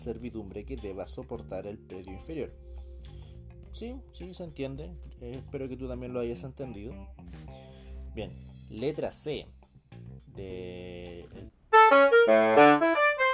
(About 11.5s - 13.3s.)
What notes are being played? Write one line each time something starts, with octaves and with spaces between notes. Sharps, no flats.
A4
C#4
A#4
A2
D3
E4
D5
C5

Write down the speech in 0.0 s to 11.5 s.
servidumbre que deba soportar el predio inferior. Sí, sí, se entiende. Eh, espero que tú también lo hayas entendido. Bien, letra C del